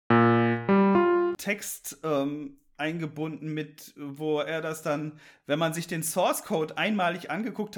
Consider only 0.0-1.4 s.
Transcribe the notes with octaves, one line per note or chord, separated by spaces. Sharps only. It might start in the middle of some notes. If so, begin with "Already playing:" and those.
A#2
G3
F4